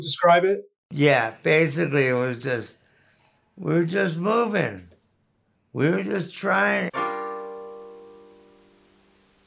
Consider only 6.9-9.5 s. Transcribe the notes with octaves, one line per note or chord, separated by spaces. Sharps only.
G3 D4 F4 A#4 C#5 D5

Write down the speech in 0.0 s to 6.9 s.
describe it? yeah, basically it was just we were just moving. We were just trying